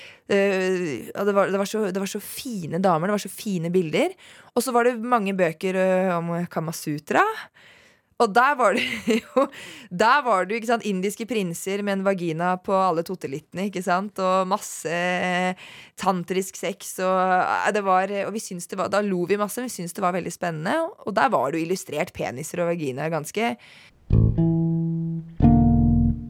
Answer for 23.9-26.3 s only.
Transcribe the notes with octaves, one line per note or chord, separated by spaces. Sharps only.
D1 A1
E3
E1 D3 A#3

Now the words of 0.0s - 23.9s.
Uh, det, var, det, var så, det, var, så, fine damer, det var så fine bilder. Og så var det mange bøker uh, om Kamasutra. Og der var det jo Der var det jo ikke sant, indiske prinser med en vagina på alle totelittene. ikke sant, Og masse eh, tantrisk sex. Og, eh, det var, og vi syns det var, da lo vi masse, vi syntes det var veldig spennende. Og der var det jo illustrert peniser og vaginaer ganske,